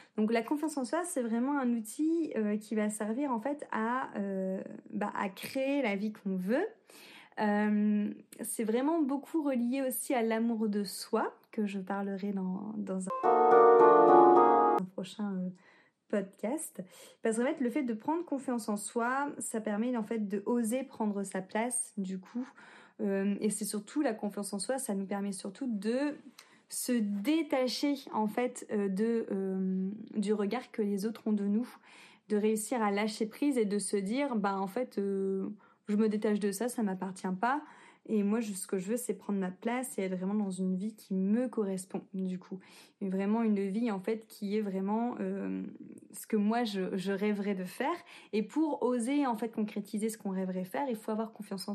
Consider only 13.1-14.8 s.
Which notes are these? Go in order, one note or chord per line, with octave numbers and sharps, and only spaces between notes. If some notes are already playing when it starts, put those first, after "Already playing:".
Already playing: C5
A#3 D#4 F#4 A4
D4 F#4 A#4
F3 A3 D4 F4
G#3 C#4 F#4
A#3 D#4 G#4